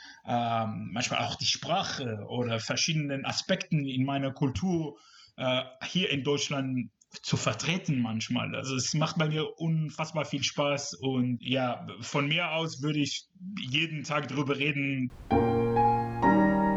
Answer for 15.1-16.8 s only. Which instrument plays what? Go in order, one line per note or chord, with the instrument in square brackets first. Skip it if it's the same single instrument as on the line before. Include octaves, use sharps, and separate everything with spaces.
[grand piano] A#2 A#3 C#4 G5
G#5
D#3 G3 C#4 A#5